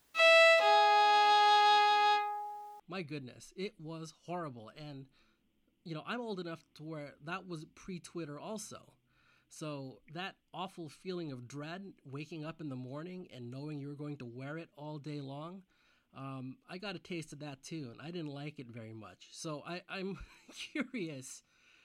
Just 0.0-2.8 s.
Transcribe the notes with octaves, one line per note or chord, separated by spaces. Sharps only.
E5
G#4